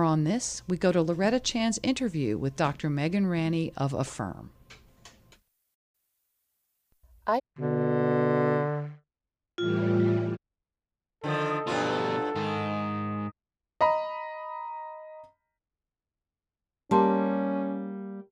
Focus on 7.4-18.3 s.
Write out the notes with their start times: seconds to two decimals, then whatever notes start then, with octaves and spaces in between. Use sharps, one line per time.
7.59 B2 D3
9.58 A2 E3 G3 F4
11.24 D3 D#3 F3 A4
11.67 G2 B2 F3 F#3 F4
12.35 G#2 D#3
13.81 D#5 A#5 B5
16.91 G3 A#3 C#4 A5 C6